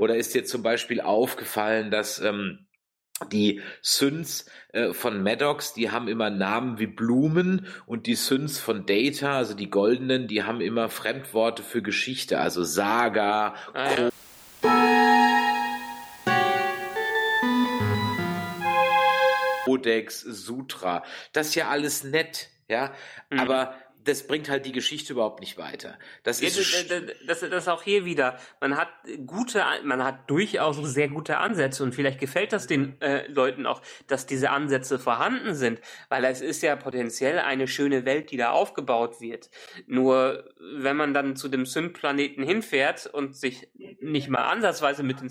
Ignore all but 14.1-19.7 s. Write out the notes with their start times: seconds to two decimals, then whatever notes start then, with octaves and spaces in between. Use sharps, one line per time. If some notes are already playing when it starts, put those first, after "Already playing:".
14.64 B3 A4 G#5 A#5
16.27 F#4 G4 C#5
16.96 A4
17.15 A5
17.43 B3
17.65 B4
17.80 G#2
17.94 B5
18.18 F3
18.60 C5 G#5